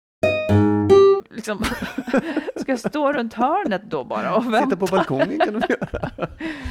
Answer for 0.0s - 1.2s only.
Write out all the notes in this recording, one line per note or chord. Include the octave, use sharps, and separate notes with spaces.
D#5
G#2
G4